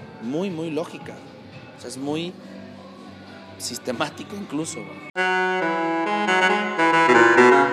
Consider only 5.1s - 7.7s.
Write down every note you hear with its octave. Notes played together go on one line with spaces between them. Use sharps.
F#3
E3
G#3
F#3
F#3
G#3
E3
E3
B2
A#2
B2
C#3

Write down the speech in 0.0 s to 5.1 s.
muy, muy lógica. O sea, es muy sistemático incluso.